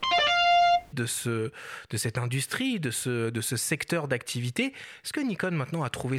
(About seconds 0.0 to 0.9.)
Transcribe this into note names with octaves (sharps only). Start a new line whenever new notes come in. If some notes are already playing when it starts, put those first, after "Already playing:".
C6
F5
D5
F5